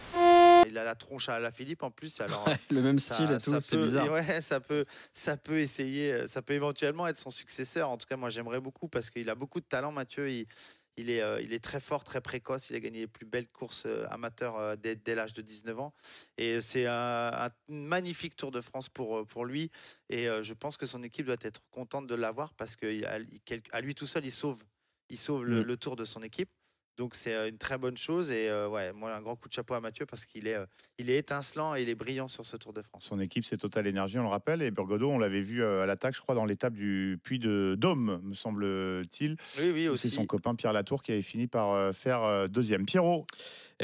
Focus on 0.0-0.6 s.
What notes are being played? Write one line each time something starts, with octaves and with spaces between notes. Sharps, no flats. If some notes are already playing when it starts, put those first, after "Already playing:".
F4